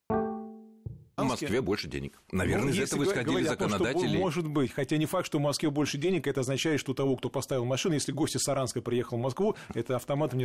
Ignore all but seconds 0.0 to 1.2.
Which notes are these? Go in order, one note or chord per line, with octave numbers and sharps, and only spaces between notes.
A3 F#4 G4